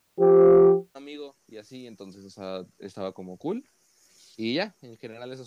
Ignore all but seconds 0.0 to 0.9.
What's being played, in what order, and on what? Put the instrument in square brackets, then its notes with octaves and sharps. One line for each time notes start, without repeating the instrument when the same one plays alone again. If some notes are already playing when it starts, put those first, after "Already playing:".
[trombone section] F3 G4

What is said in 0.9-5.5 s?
amigo y así, entonces, o sea, estaba como cool. Y ya, en general esas